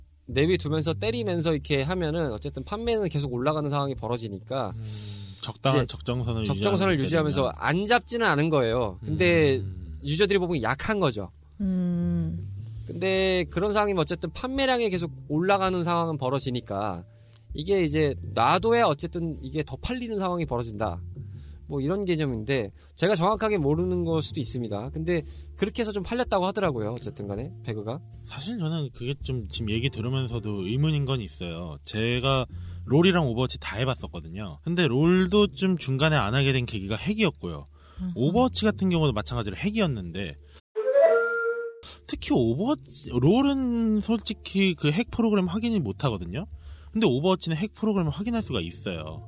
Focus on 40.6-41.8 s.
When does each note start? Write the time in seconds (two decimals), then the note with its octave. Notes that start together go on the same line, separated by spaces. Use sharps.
40.76 A4
40.84 C5
40.92 C#5
41.01 E5
41.09 A#4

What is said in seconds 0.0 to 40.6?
내비 두면서 때리면서 이렇게 하면은 어쨌든 판매는 계속 올라가는 상황이 벌어지니까 적당한 이제 적정선을 적정선을 유지하면서 되면. 안 잡지는 않은 거예요. 근데 음. 유저들이 보면 약한 거죠. 음. 근데 그런 상황이면 어쨌든 판매량이 계속 올라가는 상황은 벌어지니까 이게 이제 놔둬야 어쨌든 이게 더 팔리는 상황이 벌어진다. 뭐 이런 개념인데 제가 정확하게 모르는 걸 수도 있습니다. 근데 그렇게 해서 좀 팔렸다고 하더라고요. 어쨌든 간에 배그가. 사실 저는 그게 좀 지금 얘기 들으면서도 의문인 건 있어요. 제가 롤이랑 오버워치 다 해봤었거든요. 근데 롤도 좀 중간에 안 하게 된 계기가 핵이었고요. 오버워치 같은 경우도 마찬가지로 핵이었는데